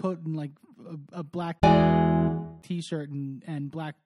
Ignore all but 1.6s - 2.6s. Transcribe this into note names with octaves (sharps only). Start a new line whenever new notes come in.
E2 E3 G#3 F#4 D5 G#5